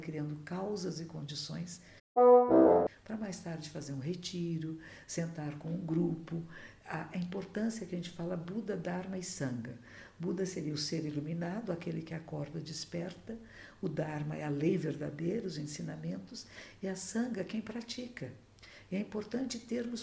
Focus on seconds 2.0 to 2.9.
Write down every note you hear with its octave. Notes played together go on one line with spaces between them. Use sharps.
B3
C2
F2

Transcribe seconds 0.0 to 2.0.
criando causas e condições